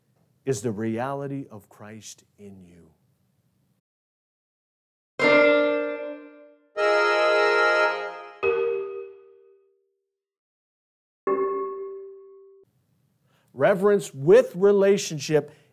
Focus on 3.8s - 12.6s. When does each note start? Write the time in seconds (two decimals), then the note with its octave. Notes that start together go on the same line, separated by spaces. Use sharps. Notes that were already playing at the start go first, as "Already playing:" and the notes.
5.19 D4 A#4 C5
6.77 F3 G#4 A#4 D#5 E6
8.43 G4 A#4
11.27 G4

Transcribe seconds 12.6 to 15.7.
Reverence with relationship